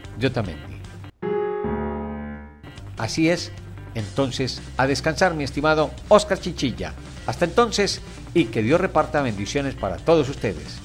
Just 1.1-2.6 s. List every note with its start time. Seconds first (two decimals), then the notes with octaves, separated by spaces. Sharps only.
1.22 F#3 G#4
1.64 D2